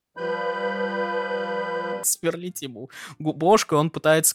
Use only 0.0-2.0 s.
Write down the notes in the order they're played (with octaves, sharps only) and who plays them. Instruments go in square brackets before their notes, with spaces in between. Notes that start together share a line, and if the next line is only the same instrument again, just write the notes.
[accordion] F3 G3 B4 B5 G6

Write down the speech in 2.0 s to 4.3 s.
сверлить ему гу- бошку, и он пытается